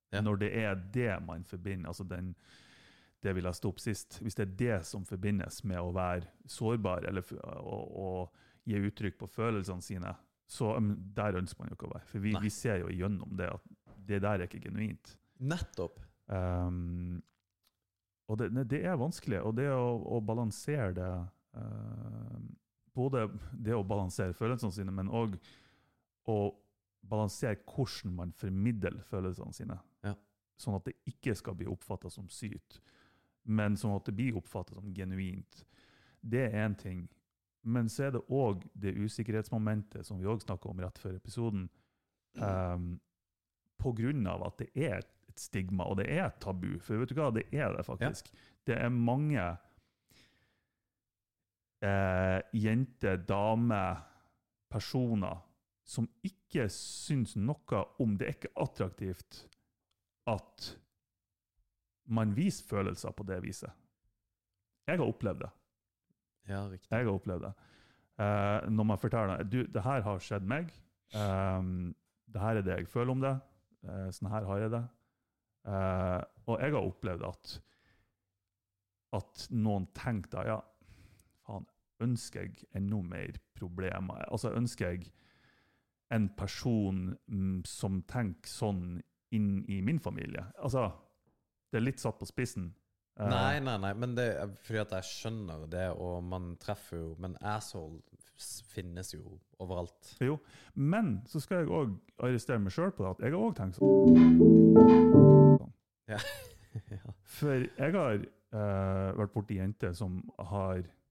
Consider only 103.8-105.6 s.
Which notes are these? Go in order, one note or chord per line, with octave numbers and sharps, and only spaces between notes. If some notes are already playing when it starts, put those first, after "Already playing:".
Already playing: C#3 G3 D4
E2
E3 A3
E2 A4
D3 G3 D4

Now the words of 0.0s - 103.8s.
Ja. Når det er det man forbinder altså den, Det vi leste opp sist. Hvis det er det som forbindes med å være sårbar eller å, gi uttrykk på følelsene sine, så der ønsker man jo ikke å være. For vi, vi ser jo igjennom det at det der er ikke genuint. Nettopp. Um, og det, det er vanskelig, og det å, å balansere det uh, Både det å balansere følelsene sine, men òg å balansere hvordan man formidler følelsene sine. Ja. Sånn at det ikke skal bli oppfatta som sykt, men som at det blir oppfatta som genuint. Det er én ting. Men så er det òg det usikkerhetsmomentet som vi òg snakka om rett før episoden. Um, på grunn av at det er et stigma, og det er et tabu. For vet du hva, det er det faktisk. Det er mange eh, jenter, damer, personer som ikke syns noe om Det er ikke attraktivt at man viser følelser på det viset. Jeg har opplevd det. Ja, riktig. Jeg har opplevd det. Uh, når man forteller du, det her har skjedd meg, um, det her er det jeg føler om det, uh, sånn her har jeg det. Uh, og jeg har opplevd at, at noen tenker da, ja, faen, ønsker jeg enda mer problemer? Altså, ønsker jeg en person mm, som tenker sånn inn i min familie? Altså, det er litt satt på spissen. Eh, Nei, nei, nei, men det er fordi at jeg skjønner det, og man treffer jo Men asshole finnes jo overalt. Jo, men så skal jeg òg arrestere meg sjøl på det, at jeg har òg tenkt